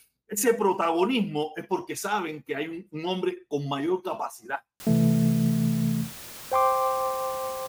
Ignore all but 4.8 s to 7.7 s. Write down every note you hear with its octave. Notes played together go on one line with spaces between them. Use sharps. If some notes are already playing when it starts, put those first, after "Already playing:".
C3 E3 A3
C5 G5 C6 D6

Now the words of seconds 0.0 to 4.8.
ese protagonismo, es porque saben que hay un, hombre con mayor capacidad.